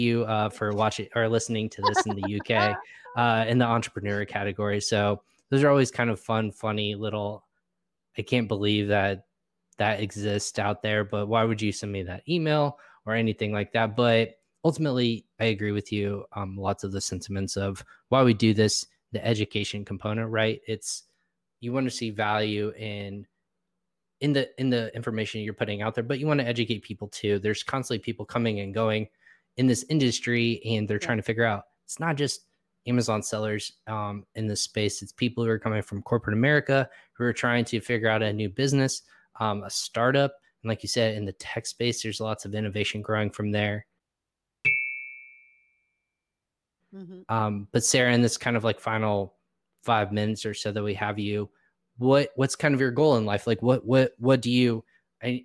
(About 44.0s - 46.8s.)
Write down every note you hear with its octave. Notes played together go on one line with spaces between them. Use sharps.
C#7 D7 E7